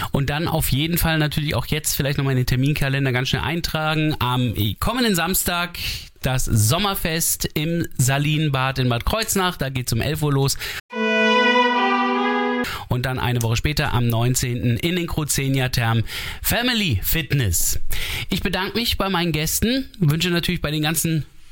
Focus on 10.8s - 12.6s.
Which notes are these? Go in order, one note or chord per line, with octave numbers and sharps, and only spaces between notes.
A3 B4
B3
G4
G#4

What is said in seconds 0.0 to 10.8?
Und dann auf jeden Fall natürlich auch jetzt vielleicht nochmal in den Terminkalender ganz schnell eintragen. Am kommenden Samstag das Sommerfest im Salinenbad in Bad Kreuznach. Da geht's um 11 Uhr los.